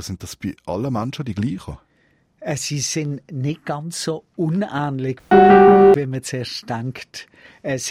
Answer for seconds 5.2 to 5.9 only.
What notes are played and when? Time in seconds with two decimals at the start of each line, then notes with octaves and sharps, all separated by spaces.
5.31 G3 F#4
5.49 G3 G4
5.67 G3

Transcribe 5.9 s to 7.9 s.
wie man zuerst denkt. Es